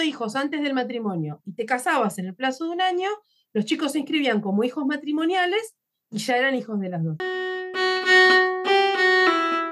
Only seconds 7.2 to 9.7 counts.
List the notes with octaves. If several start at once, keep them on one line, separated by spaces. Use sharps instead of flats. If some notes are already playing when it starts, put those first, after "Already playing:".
Already playing: F#4
F#4
F#4
G4
F#4
E4